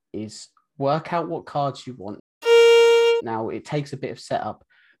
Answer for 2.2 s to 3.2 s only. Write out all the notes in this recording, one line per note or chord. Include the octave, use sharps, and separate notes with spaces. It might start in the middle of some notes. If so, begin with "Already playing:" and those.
A#4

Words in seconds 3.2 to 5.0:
Now, it takes a bit of setup.